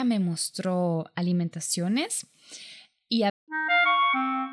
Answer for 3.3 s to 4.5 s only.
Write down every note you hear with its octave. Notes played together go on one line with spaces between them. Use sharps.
D#4
F5
C#6
C4